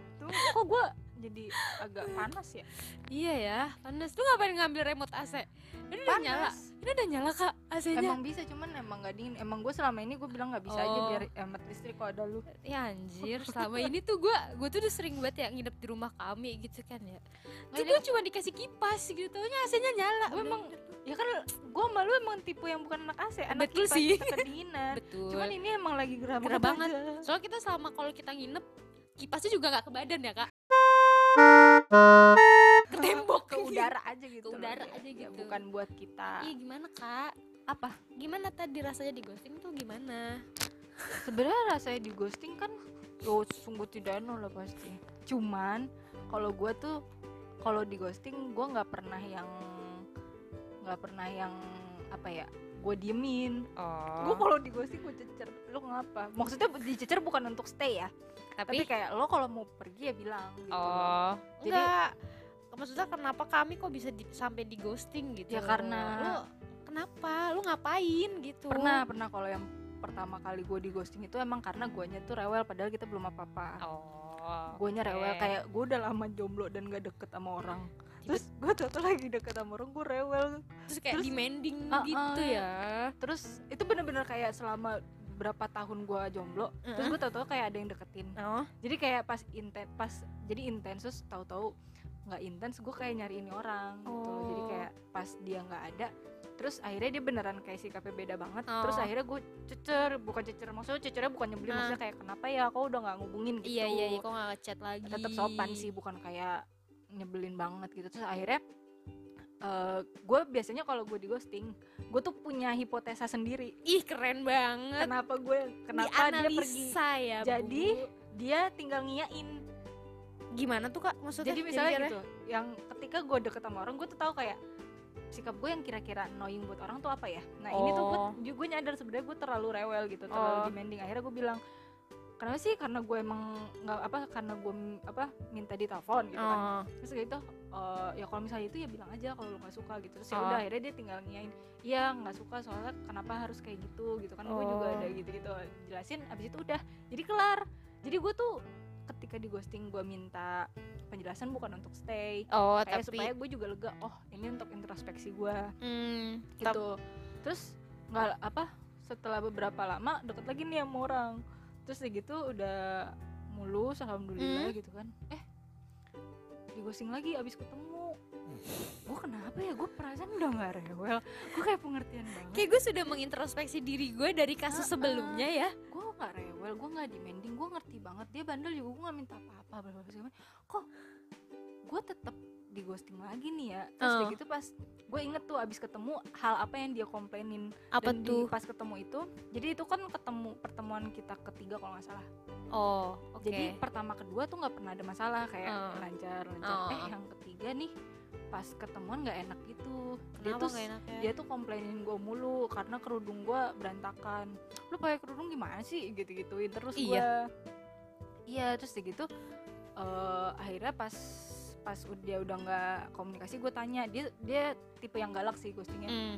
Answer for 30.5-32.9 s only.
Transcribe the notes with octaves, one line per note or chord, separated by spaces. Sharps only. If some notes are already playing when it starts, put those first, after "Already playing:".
C5
D4 A#4
G#3
A4 A#5